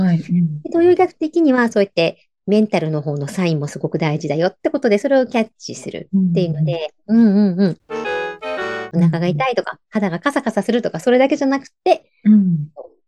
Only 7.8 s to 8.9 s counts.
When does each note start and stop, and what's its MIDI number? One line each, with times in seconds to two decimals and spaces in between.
7.89 8.01 39
7.89 8.01 51
7.89 8.01 69
8.05 8.31 52
8.05 8.31 54
8.05 8.31 68
8.05 8.31 71
8.42 8.57 60
8.42 8.57 69
8.42 8.57 75
8.57 8.83 45
8.57 8.83 55
8.57 8.83 66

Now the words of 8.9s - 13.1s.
お腹が痛いとか、肌がカサカサするとか、それだけじゃなくて、うん、